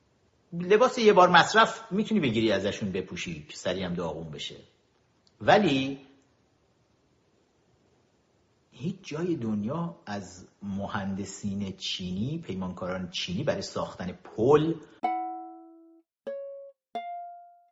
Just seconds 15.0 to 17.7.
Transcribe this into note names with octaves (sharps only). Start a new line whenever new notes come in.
E4 F#5
C#5
F5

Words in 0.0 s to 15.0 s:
لباس یه بار مصرف می‌تونی بگیری ازشون بپوشی که سریع هم داغون بشه. ولی هیچ جای دنیا از مهندسین چینی پیمانکاران چینی برای ساختن پل